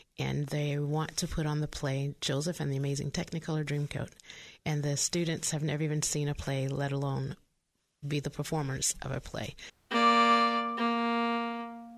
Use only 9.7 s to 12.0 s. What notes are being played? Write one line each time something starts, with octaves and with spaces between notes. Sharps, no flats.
A#3 D5
A#3